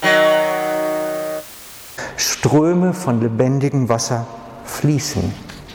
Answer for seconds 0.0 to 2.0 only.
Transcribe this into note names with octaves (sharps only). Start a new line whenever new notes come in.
D#3 F#3